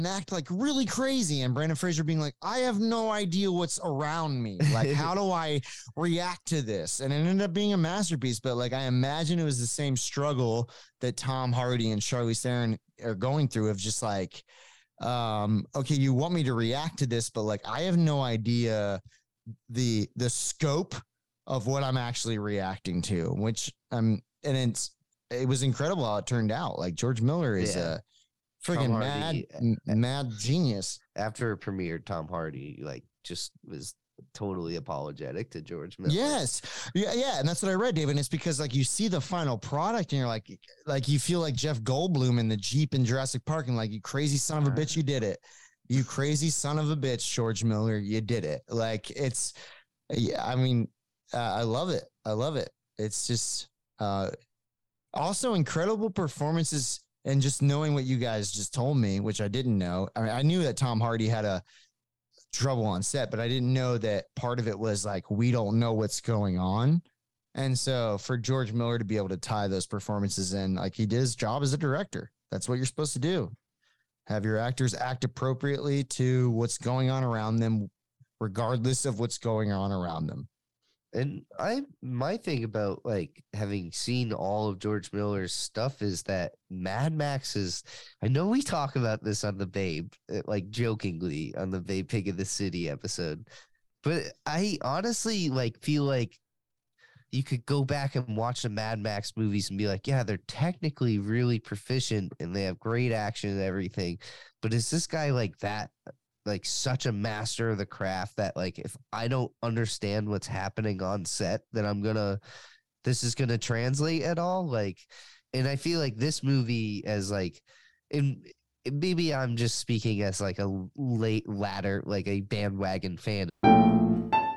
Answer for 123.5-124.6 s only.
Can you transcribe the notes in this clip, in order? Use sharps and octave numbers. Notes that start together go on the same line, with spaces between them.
A#1 A2 F3 A3 G5
A5